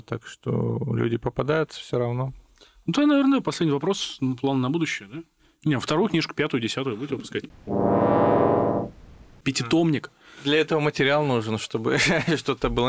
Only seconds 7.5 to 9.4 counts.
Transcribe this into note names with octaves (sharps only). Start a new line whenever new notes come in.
G2 A#2 C#3 E3 G3 G#3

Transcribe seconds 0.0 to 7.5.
Так что люди попадаются все равно. Ну, то, наверное, последний вопрос, ну, план на будущее, да? Не, вторую книжку, пятую, десятую будете выпускать.